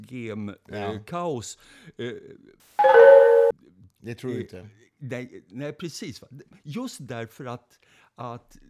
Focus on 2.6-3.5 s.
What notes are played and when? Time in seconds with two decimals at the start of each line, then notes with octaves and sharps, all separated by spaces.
2.79 G#5
2.84 C5
2.89 A5
2.94 A#4
2.99 C#5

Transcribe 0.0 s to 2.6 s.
gem-kaos. Eh,